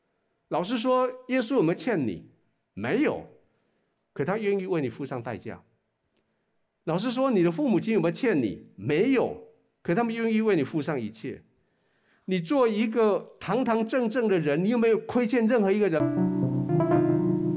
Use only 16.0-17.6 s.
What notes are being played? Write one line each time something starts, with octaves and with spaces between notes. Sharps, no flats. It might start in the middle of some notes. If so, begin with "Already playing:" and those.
Already playing: C3 D4 E4
F#3
C3
D#3 F4
E4
C3 D#4 F4
F#3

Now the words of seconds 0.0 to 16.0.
老实说，耶稣有没有欠你？没有，可他愿意为你付上代价。老实说，你的父母亲有没有欠你？没有，可他们愿意为你付上一切。你做一个堂堂正正的人，你有没有亏欠任何一个人？